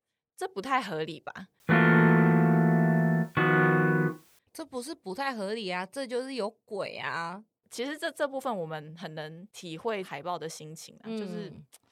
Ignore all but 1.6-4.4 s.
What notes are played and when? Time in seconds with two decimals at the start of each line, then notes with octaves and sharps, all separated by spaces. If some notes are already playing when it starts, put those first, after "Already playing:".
1.69 E3 F#3 A3 A#3 F4
3.37 D#3 F3 B3 F#4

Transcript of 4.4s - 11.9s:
这不是不太合理啊，这就是有鬼啊！其实这这部分我们很能体会海豹的心情啊，就是嗯